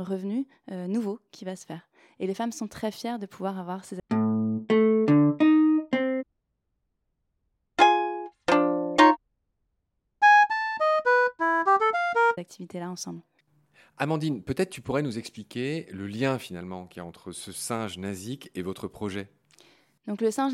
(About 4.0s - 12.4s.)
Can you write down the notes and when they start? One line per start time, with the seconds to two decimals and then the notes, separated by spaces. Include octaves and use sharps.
4.11 A2
4.70 A3
5.08 D3
5.40 D#4
5.93 C4
7.79 F4 G#4 G#5
8.48 F3 D4
8.98 D#4 F4 C#5
10.22 G#5
10.50 A5
10.80 D#5
11.06 B4
11.40 E4
11.66 G4
11.81 A4
11.94 F5
12.15 A#4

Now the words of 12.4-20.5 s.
activités-là ensemble. Amandine, peut-être tu pourrais nous expliquer le lien finalement qu'il y a entre ce singe nasique et votre projet? Donc le singe